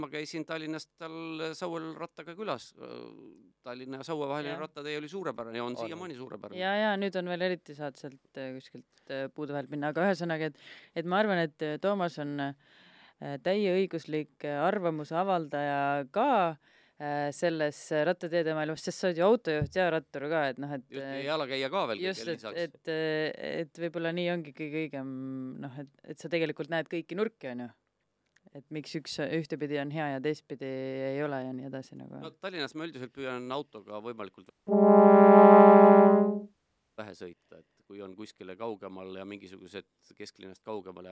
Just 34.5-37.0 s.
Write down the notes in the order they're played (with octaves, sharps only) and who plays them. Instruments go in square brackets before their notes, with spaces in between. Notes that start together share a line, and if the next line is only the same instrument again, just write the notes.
[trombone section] G3 G#3